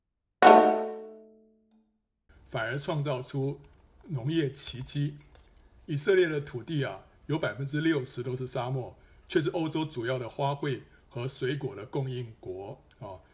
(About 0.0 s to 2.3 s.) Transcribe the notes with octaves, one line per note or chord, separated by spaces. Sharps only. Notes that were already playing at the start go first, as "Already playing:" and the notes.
A3 D#4 F#4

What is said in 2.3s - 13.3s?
反而创造出农业奇迹。以色列的土地啊，有百分之六十都是沙漠，却是欧洲主要的花卉和水果的供应国啊。